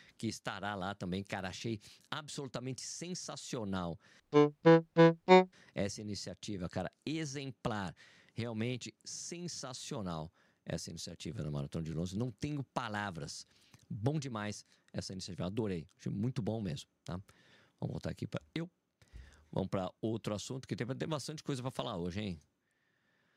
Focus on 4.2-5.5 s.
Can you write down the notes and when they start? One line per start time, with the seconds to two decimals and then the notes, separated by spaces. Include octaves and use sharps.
4.35 D3
4.66 E3
4.98 E3
5.29 F#3